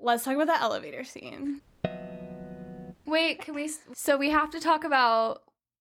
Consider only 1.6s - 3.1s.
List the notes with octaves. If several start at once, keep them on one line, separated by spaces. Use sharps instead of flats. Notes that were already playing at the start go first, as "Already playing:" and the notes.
D#2 F3 F#3 B3 D#5 E5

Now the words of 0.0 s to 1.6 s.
Let's talk about the elevator scene.